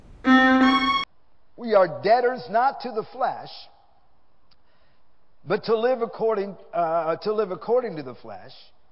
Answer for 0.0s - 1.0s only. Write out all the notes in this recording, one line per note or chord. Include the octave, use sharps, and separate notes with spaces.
C4
C#6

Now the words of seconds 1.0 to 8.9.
we are debtors not to the flesh, but to live according, uh, to live according to the flesh.